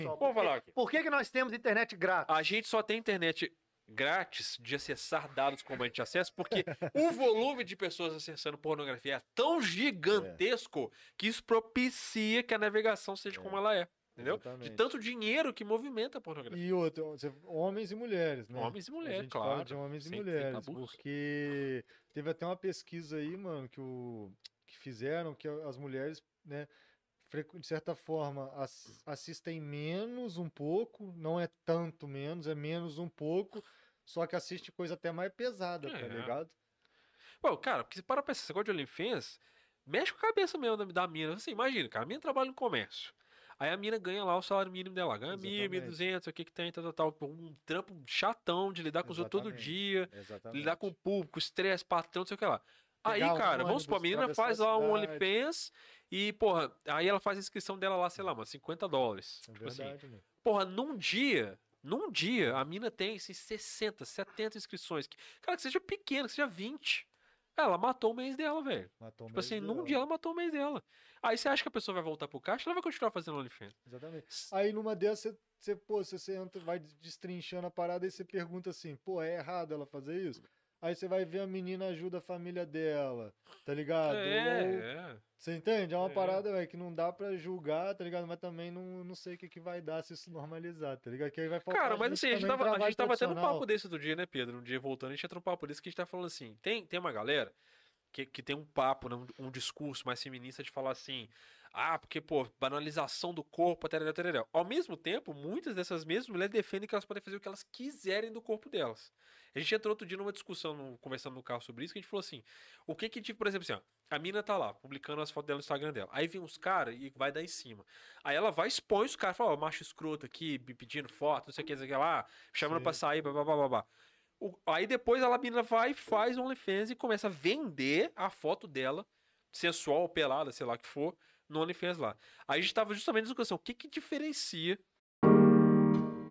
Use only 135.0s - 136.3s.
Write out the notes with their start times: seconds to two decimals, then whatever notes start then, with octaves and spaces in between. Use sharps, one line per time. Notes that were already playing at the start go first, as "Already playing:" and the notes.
135.23 D#3 G3 G#3 A#3